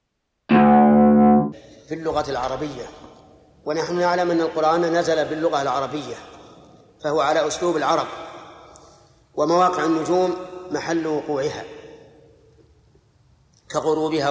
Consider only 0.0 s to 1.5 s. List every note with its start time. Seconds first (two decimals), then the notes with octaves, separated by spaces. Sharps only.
0.51 D2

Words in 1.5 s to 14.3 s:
في اللغة العربية. ونحن نعلم أن القرآن نزل باللغة العربية فهو على أسلوب العرب ومواقع النجوم محل وقوعها كغروبها